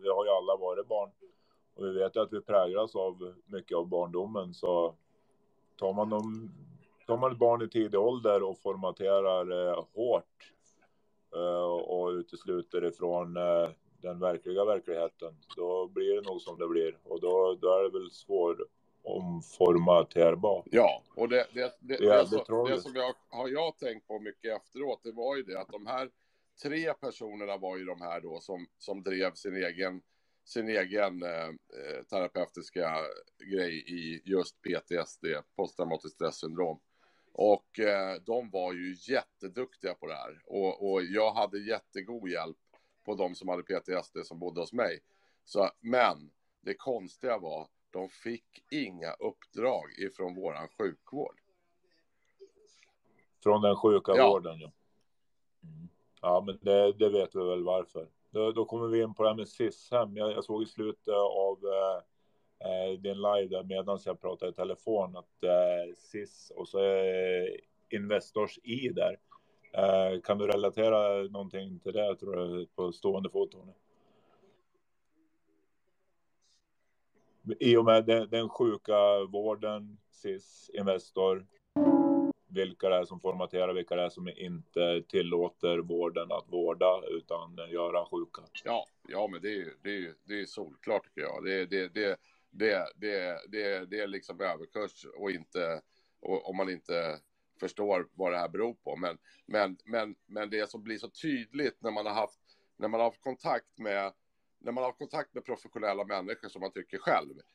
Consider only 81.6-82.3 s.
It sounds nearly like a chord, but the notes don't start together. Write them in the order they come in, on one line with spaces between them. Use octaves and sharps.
D4 C#4 E4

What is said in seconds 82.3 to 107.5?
vilka det är som formaterar, vilka det är som inte tillåter vården att vårda utan göra sjuka. Ja, ja men det är ju det är, ju- det är solklart tycker jag. Det, det, det, det, det, det, det är liksom överkurs och inte, och, om man inte förstår vad det här beror på. Men, men, men, men det som blir så tydligt när man har haft, när man har haft kontakt med, när man har kontakt med professionella människor som man tycker själv,